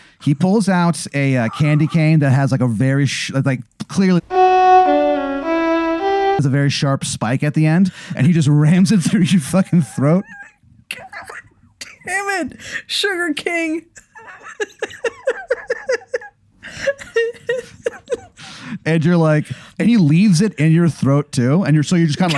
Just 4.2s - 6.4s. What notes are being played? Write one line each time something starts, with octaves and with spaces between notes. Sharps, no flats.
F#4
D4
C#4
E4
G4